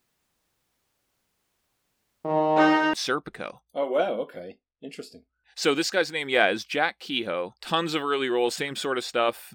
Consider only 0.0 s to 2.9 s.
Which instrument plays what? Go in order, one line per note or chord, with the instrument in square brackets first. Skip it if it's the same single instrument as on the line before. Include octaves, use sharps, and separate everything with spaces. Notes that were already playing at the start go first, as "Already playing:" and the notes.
[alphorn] D#3
[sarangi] D#4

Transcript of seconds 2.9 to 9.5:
Serpico. Oh wow, okay, interesting. So this guy's name, yeah, is Jack Kehoe. Tons of early roles, same sort of stuff.